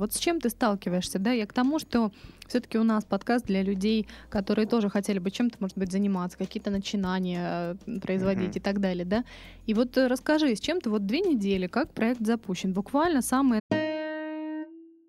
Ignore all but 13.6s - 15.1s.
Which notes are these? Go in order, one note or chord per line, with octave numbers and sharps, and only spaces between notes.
D#4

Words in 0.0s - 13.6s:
Вот с чем ты сталкиваешься? Да, я к тому, что все-таки у нас подкаст для людей, которые тоже хотели бы чем-то, может быть, заниматься, какие-то начинания э, производить угу. и так далее, да. И вот э, расскажи, с чем ты вот две недели, как проект запущен, буквально самое